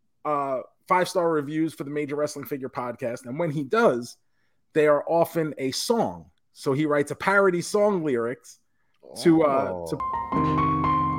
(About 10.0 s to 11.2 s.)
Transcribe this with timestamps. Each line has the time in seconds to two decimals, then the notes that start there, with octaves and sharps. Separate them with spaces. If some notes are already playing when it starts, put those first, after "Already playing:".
Already playing: C6
10.13 A#5
10.32 F2 C3 D#3 C6
10.58 C#6
10.84 C6